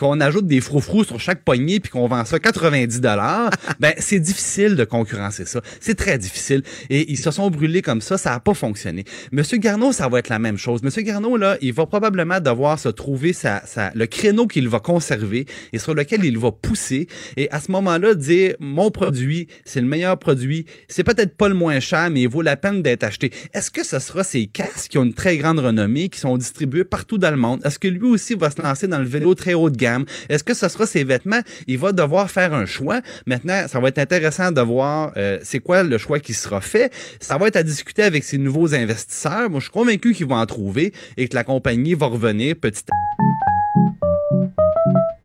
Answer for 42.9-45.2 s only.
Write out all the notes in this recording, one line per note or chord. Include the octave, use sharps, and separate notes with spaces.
F#2 G#5
C#3 F3 G#3 A5
G5
F#2 G#5
C#3 F3 G#3
F2 D5
C#3 F#3
F2 D#5
E5
C#3 F#3
E5